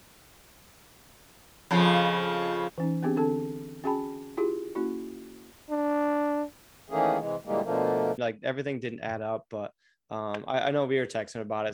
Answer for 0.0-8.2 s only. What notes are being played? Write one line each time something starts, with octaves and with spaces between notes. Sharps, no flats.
F2 C#3 F3
E3 C#4 D#4
B3 C4 D4 G4 G#4
D3 C4 D4 A4 A5
C#4 F#4 G#4 G5 A5 B5
E4 F4 G4 G#4
A#3 C#4 E4 F#4
D4
D#3 E3 A3 A#3 C#4 G#4
C3 E3 G#3
A#2 D3 E3 G3 G#3 A#3
B2 D3 F3 A3 A#3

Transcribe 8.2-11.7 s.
Like, everything didn't add up. But, um, I, I, know we were texting about it.